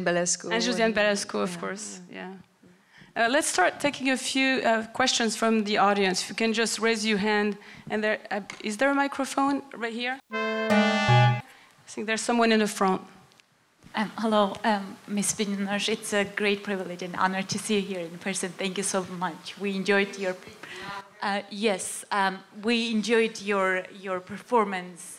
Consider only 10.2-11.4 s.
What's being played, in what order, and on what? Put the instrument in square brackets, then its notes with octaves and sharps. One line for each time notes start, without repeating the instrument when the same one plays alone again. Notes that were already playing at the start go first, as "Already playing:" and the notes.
[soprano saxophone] A3 [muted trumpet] C5
[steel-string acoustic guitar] G#3 D#5 G5 [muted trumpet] D4
[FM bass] B2 [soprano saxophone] G#5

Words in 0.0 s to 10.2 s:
Balasko. And Josiane Balasko, of yeah. course, yeah. Uh, let's start taking a few uh, questions from the audience. If you can just raise your hand. And there, uh, is there a microphone right here?